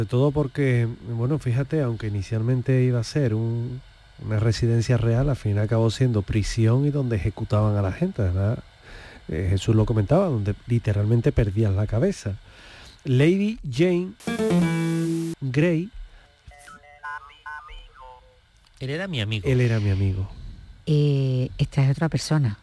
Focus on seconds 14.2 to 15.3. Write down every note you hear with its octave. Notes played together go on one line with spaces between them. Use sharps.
A#3
A3
F3
E3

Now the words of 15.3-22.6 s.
Grey, Él era mi amigo. él era mi amigo. Eh, esta es otra persona.